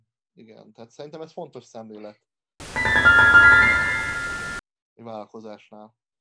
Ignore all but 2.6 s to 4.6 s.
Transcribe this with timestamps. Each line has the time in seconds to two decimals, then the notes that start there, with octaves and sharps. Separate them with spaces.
2.76 B6
2.85 A6
2.96 G#6
3.05 F6
3.19 G#6
3.34 F6
3.43 B6
3.52 A6
3.62 C7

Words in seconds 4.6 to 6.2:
egy vállalkozásnál,